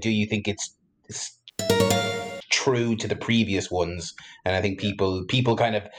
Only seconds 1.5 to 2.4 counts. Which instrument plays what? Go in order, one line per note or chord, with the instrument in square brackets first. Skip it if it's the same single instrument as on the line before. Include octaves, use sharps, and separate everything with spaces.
[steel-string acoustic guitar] E5
A#4
C#5
F5